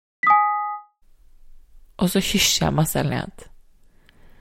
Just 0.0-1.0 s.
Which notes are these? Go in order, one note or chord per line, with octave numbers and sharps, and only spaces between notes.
G#5 D#6 B6